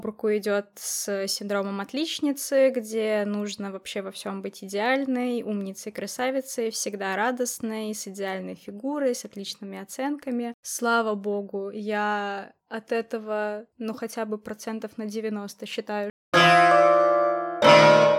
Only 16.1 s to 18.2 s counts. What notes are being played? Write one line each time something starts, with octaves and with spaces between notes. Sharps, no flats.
E3 F4 C5 D#6 G#6
D5 D6
A#2 D3 D#3 A3 C5 D5 E6